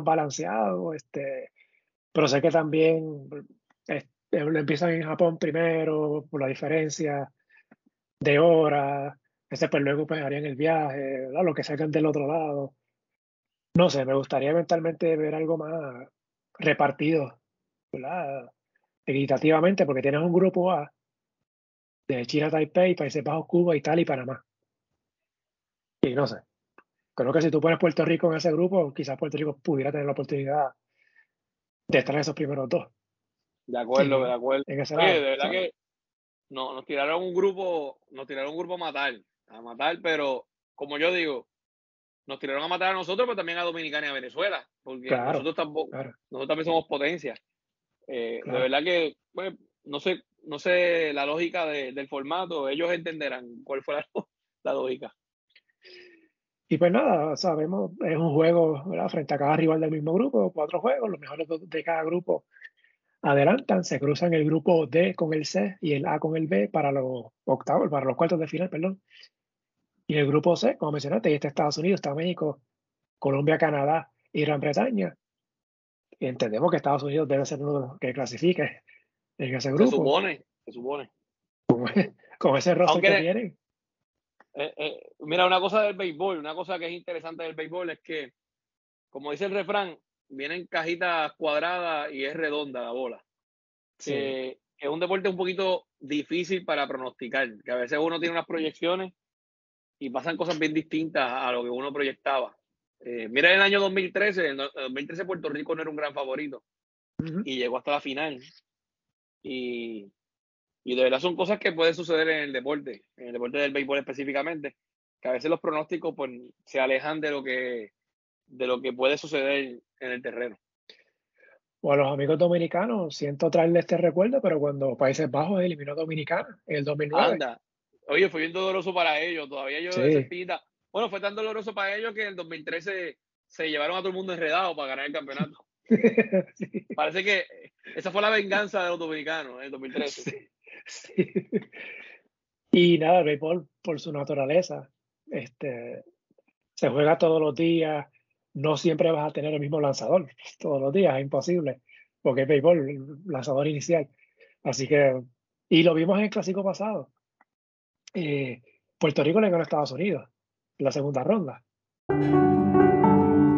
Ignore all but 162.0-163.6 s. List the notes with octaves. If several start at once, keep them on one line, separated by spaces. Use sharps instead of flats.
D3 G4
D3
F#4
G2
G2
D3 F#4
G4
D3
G2 A4
G2
D3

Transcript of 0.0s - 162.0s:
balanceado, este, pero sé que también empiezan en Japón primero por la diferencia de hora, ese pues luego pues harían el viaje, lo que salgan del otro lado. No sé, me gustaría eventualmente ver algo más repartido, ¿verdad? Equitativamente, porque tienes un grupo A de China, Taipei, Países Bajos, Cuba, Italia y Panamá. Y no sé, creo que si tú pones Puerto Rico en ese grupo, quizás Puerto Rico pudiera tener la oportunidad de estar en esos primeros dos. De acuerdo, de acuerdo. de verdad que no, nos tiraron un grupo, nos tiraron un grupo a matar, a matar, pero como yo digo, nos tiraron a matar a nosotros, pero también a Dominicana y a Venezuela, porque nosotros tampoco, nosotros también somos potencia. Eh, de verdad que, pues, no sé, no sé la lógica del formato, ellos entenderán cuál fue la, la lógica. Y pues nada, sabemos, es un juego ¿verdad? frente a cada rival del mismo grupo, cuatro juegos, los mejores de cada grupo adelantan, se cruzan el grupo D con el C y el A con el B para los octavos, para los cuartos de final, perdón. Y el grupo C, como mencionaste, está Estados Unidos, está México, Colombia, Canadá y Gran Bretaña. Y entendemos que Estados Unidos debe ser uno que clasifique en ese grupo. Se supone, se supone. Con, ese rostro que tienen. Eh, eh, mira, una cosa del béisbol, una cosa que es interesante del béisbol es que, como dice el refrán, vienen cajitas cuadradas y es redonda la bola. es un deporte un poquito difícil para pronosticar, que a veces uno tiene unas proyecciones y pasan cosas bien distintas a lo que uno proyectaba. Eh, mira, en el año 2013, en 2013 Puerto Rico no era un gran favorito y llegó hasta la final. Y y de verdad son cosas que pueden suceder en el deporte, en el deporte del béisbol específicamente, que a veces los pronósticos pues, se alejan de lo que de lo que puede suceder en el terreno. O a los amigos dominicanos, siento traerle este recuerdo, pero cuando Países Bajos eliminó a Dominicana en el 2009. Anda. Oye, fue bien doloroso para ellos, todavía yo sí. Bueno, fue tan doloroso para ellos que en el 2013 se llevaron a todo el mundo enredado para ganar el campeonato. Parece que esa fue la venganza de los dominicanos en el 2013. Y nada, el béisbol, por su naturaleza, este, se juega todos los días, no siempre vas a tener el mismo lanzador todos los días, es imposible, porque es béisbol, el lanzador inicial. Así que, y lo vimos en el clásico pasado. Eh, Puerto Rico le ganó a Estados Unidos en la segunda ronda.